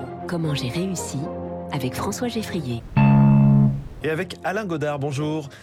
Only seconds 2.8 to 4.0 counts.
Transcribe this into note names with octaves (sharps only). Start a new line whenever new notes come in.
C#3 G#3 A5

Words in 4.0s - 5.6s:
Et avec Alain Godard, bonjour.